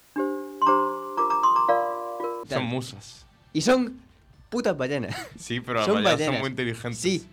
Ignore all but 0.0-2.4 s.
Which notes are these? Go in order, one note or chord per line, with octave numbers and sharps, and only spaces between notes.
D4 G4 C5
C6
D4 G4 C5 A#5 D6
F4 A#4 A#5 D6
A#5 D6
C6 D#6
A#5 D6
F4 A#4 D5 F5
F4 A#4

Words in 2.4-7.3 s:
tal. Son musas. y son putas ballenas. Sí, pero las son ballenas son muy inteligentes. Sí,